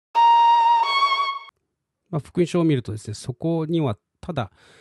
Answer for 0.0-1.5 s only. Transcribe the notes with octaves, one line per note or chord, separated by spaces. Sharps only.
A#5
C#6